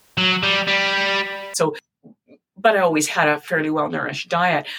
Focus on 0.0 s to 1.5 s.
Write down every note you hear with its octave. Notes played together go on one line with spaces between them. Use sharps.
F#3
G3
G3